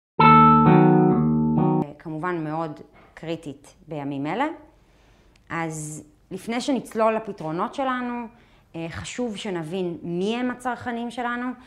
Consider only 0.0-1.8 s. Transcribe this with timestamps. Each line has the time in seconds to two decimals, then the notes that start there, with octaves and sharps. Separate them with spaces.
0.19 D#2 A4
0.66 D#3 F#3 B3
1.11 D#2
1.57 D#3 F#3 B3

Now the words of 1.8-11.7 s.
כמובן מאוד קריטית בימים אלה. אז לפני שנצלול לפתרונות שלנו, חשוב שנבין מי הם הצרכנים שלנו